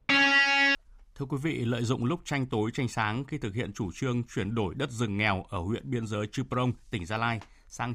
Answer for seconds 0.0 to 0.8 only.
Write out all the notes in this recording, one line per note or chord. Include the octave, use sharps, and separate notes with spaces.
C#4